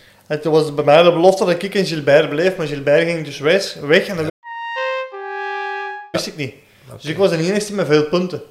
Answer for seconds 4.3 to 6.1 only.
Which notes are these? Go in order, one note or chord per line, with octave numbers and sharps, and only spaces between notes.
A#5
C5
G4 G#5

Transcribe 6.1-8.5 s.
wist ik niet. Dus ik was de enige met veel punten.